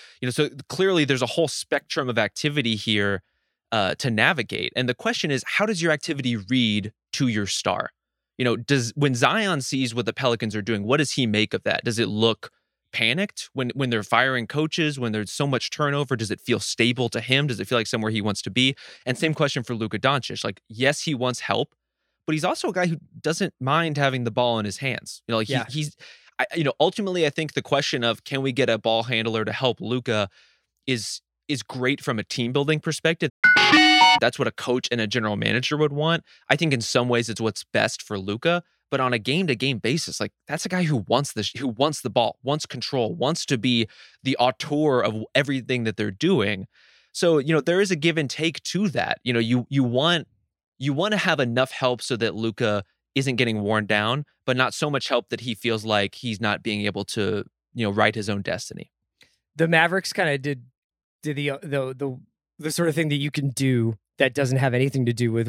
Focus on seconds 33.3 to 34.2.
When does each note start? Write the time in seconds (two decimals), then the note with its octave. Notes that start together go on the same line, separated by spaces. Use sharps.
33.44 F#6 C7
33.57 F#4 G#4
33.72 D4 D#4 F#5 A#6 E7
34.01 A#5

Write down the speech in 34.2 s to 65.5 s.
That's what a coach and a general manager would want. I think in some ways it's what's best for Luka but on a game to game basis like that's a guy who wants this who wants the ball wants control wants to be the auteur of everything that they're doing. So you know there is a give and take to that. You know you you want you want to have enough help so that Luka isn't getting worn down but not so much help that he feels like he's not being able to you know write his own destiny. The mavericks kind of did did the the the the sort of thing that you can do that doesn't have anything to do with